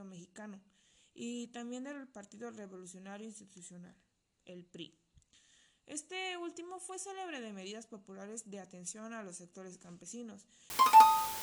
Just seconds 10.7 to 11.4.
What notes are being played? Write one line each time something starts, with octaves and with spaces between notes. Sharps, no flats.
C6
D#6
A5
D#6